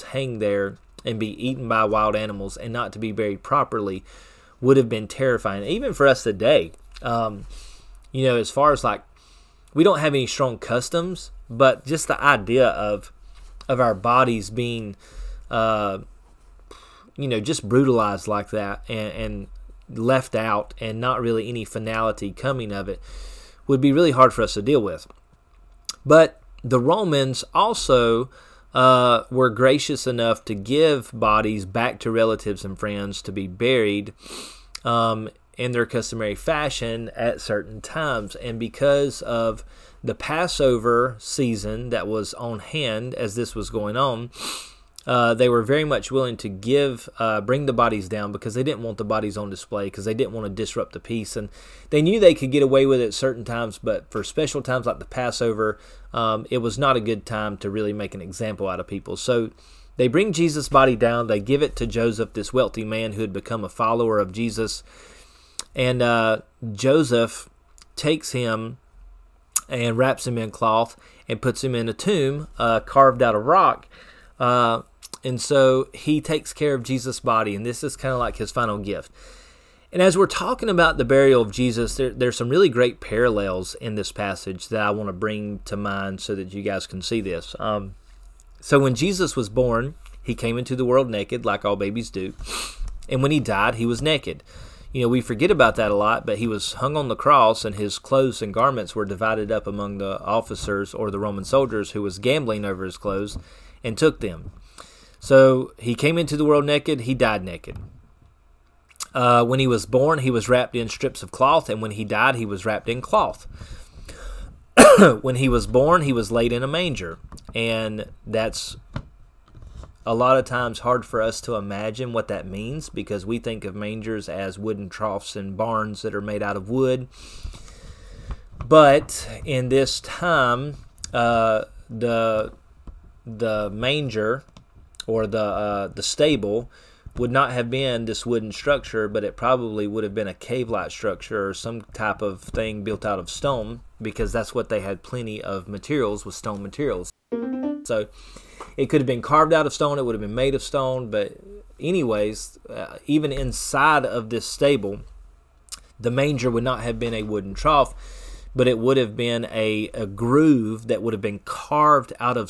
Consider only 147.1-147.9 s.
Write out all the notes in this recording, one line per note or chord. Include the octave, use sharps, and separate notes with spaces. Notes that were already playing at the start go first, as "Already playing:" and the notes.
A#3
C4
C4
D4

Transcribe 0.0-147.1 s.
hang there and be eaten by wild animals and not to be buried properly would have been terrifying, even for us today. Um, you know, as far as like, we don't have any strong customs, but just the idea of of our bodies being, uh, you know, just brutalized like that and, and left out, and not really any finality coming of it, would be really hard for us to deal with. But the Romans also uh, were gracious enough to give bodies back to relatives and friends to be buried um, in their customary fashion at certain times. And because of the Passover season that was on hand as this was going on, uh, they were very much willing to give, uh, bring the bodies down because they didn't want the bodies on display because they didn't want to disrupt the peace. And they knew they could get away with it certain times, but for special times like the Passover, um, it was not a good time to really make an example out of people. So they bring Jesus' body down, they give it to Joseph, this wealthy man who had become a follower of Jesus. And uh, Joseph takes him and wraps him in cloth and puts him in a tomb uh, carved out of rock. Uh, and so he takes care of Jesus' body, and this is kind of like his final gift. And as we're talking about the burial of Jesus, there, there's some really great parallels in this passage that I want to bring to mind so that you guys can see this. Um, so when Jesus was born, he came into the world naked, like all babies do. And when he died, he was naked. You know, we forget about that a lot, but he was hung on the cross, and his clothes and garments were divided up among the officers or the Roman soldiers who was gambling over his clothes and took them. So he came into the world naked, he died naked. Uh, when he was born, he was wrapped in strips of cloth, and when he died, he was wrapped in cloth. when he was born, he was laid in a manger, and that's a lot of times hard for us to imagine what that means because we think of mangers as wooden troughs and barns that are made out of wood. But in this time, uh, the the manger or the uh, the stable would not have been this wooden structure, but it probably would have been a cave-like structure or some type of thing built out of stone because that's what they had plenty of materials with stone materials.